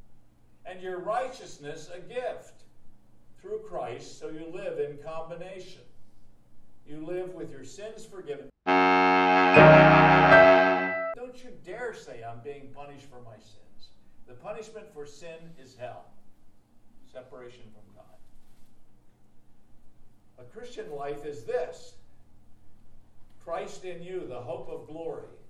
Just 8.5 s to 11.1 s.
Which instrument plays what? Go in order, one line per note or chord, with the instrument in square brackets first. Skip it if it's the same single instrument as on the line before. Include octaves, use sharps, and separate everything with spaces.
[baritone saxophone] F#2
[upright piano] B1 D#3 D#7
E5 G6